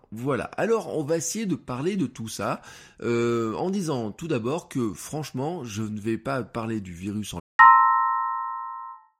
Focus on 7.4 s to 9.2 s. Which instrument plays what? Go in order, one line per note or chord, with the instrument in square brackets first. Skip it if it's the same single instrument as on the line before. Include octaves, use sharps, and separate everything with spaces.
[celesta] A5 A#5 C6 E6 A#6